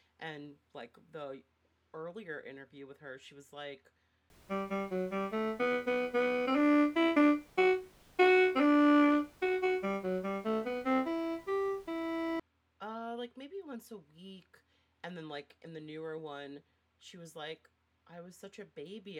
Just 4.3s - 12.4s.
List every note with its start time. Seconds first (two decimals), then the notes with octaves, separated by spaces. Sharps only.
4.50 G3
4.70 G3
4.91 F#3
5.12 G3
5.32 A3
5.60 B3
5.87 B3
6.14 B3
6.47 C4
6.55 D4
6.96 E4
7.17 D4
7.58 F#4
8.19 F#4
8.56 C4
8.60 D4
9.42 F#4
9.63 F#4
9.83 G3
10.04 F#3
10.24 G3
10.45 A3
10.66 B3
10.85 C4
11.06 E4
11.47 G4
11.88 E4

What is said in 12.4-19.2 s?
"Uh, like maybe once a week." And then like in the newer one, she was like, "I was such a baby.